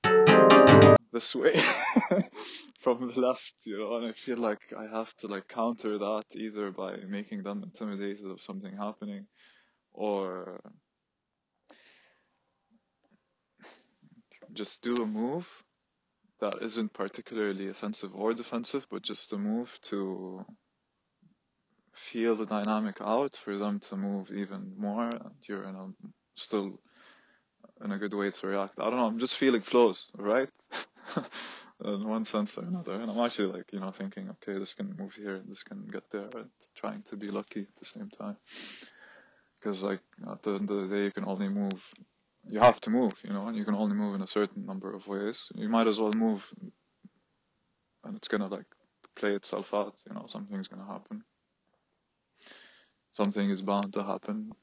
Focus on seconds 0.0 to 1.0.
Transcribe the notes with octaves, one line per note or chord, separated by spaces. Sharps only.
F#3 A4
F3 G3 G#3 C4 D#4
C4 C#4 D#4 G4 D5 F5
G#2 B2 D3 G3 A#3
G#3 B3 D4 D#4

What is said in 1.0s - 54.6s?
this way from the left, you know, and I feel like I have to like counter that either by making them intimidated of something happening or just do a move that isn't particularly offensive or defensive, but just a move to feel the dynamic out for them to move even more. You're in a still in a good way to react. I don't know. I'm just feeling flows, right? in one sense or another. And I'm actually like, you know, thinking, okay, this can move here, this can get there, and trying to be lucky at the same time. Because like at the end of the day, you can only move you have to move, you know, and you can only move in a certain number of ways. You might as well move and it's gonna like play itself out, you know, something's gonna happen. Something is bound to happen.